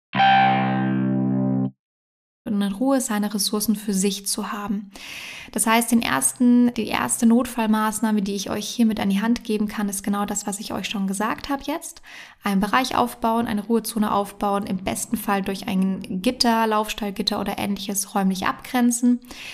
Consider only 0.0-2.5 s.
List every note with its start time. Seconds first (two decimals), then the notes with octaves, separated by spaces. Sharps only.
0.15 C2 G5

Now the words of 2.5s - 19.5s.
und in Ruhe seine Ressourcen für sich zu haben. Das heißt, den ersten, die erste Notfallmaßnahme, die ich euch hier mit an die Hand geben kann, ist genau das, was ich euch schon gesagt habe jetzt. Einen Bereich aufbauen, eine Ruhezone aufbauen, im besten Fall durch ein Gitter, Laufstallgitter oder ähnliches räumlich abgrenzen